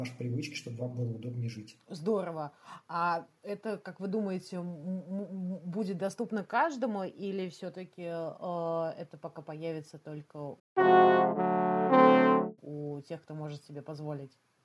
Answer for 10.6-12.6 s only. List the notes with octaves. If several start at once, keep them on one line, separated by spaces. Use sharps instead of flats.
C3 F3 G#3 F#4
D3 F#3 A3
D3 F#3 A3 C4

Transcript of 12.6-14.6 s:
у тех, кто может себе позволить?